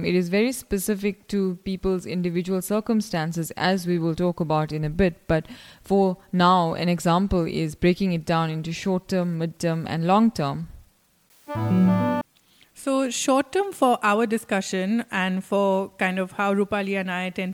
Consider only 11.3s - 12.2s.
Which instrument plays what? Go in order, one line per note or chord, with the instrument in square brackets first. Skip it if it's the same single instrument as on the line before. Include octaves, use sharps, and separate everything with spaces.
[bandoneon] D4
[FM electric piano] A2 [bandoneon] B3 E4
[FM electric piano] F#3
[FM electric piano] A2 [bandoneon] D4
[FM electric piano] B3